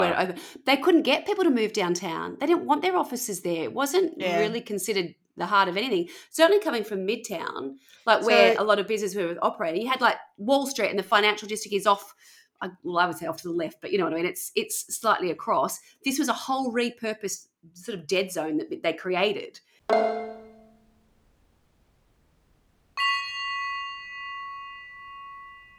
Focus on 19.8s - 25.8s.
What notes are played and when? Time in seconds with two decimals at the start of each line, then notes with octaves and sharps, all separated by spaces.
19.89 A3 F5
22.97 C#6 B6 F7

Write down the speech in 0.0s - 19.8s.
went over. They couldn't get people to move downtown. They didn't want their offices there. It wasn't Yeah. really considered the heart of anything. Certainly coming from Midtown, like where a lot of businesses were operating. You had like Wall Street and the financial district is off I, well, I would say off to the left, but you know what I mean. It's it's slightly across. This was a whole repurposed sort of dead zone that they created.